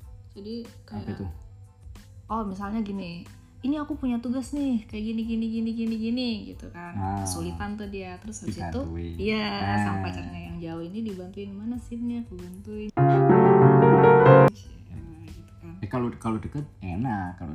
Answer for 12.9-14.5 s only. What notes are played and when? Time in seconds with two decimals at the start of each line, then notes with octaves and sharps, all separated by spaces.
12.97 C#3 F4
13.13 G4
13.29 F#3 A3
13.45 G4
13.62 C#3 G4
13.82 A#4
13.93 F#3
13.98 A3
14.03 A#4
14.20 B4
14.26 C#3 C5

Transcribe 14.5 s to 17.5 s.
Cie. Eh, kalau kalau dekat enak. Kalau